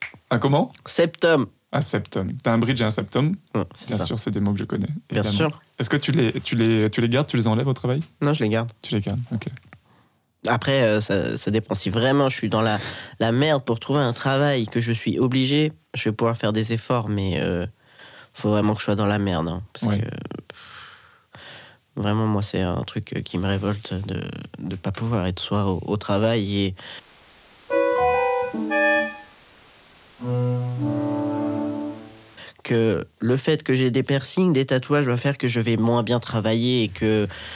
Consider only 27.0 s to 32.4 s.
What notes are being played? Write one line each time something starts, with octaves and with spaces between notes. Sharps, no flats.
E4 B4 C#5
D#2 F#5 C6
C5 G5 A#5
A3 D#4
D5 G#5
B2 B3
A2 D4